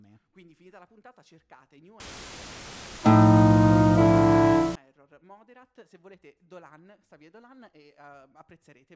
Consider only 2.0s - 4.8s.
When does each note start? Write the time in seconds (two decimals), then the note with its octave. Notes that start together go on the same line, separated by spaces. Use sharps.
3.06 B1 A2 F3 D#4
3.97 D3 E4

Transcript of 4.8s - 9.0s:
Error, Moderat, se volete Dolan, Xavier Dolan e eh, apprezzerete,